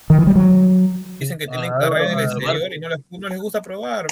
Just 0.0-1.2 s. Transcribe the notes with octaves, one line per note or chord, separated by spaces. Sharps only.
D#3
E3
G3
F#3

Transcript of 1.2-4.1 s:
dicen que tienen Ah, carrera en el ah, exterior y no les, no les gusta probar,